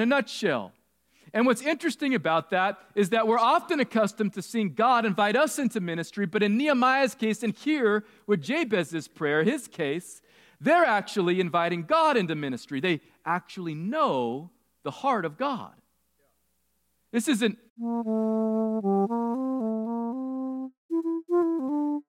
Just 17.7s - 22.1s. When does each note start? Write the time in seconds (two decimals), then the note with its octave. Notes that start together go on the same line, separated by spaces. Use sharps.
17.78 A#3
18.04 A3
18.82 G3
19.08 A#3
19.34 C4
19.60 A3
19.86 A#3
20.13 C4
20.90 E4
21.04 E4
21.30 F4
21.42 E4
21.59 C4
21.69 D4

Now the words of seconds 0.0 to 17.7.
nutshell. And what's interesting about that is that we're often accustomed to seeing God invite us into ministry, but in Nehemiah's case, and here with Jabez's prayer, his case, they're actually inviting God into ministry. They actually know the heart of God. This isn't